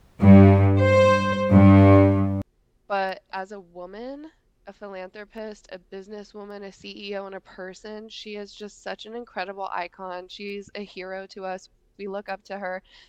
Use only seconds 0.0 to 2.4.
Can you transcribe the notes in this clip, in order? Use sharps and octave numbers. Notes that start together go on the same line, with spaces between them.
G2
C5
G2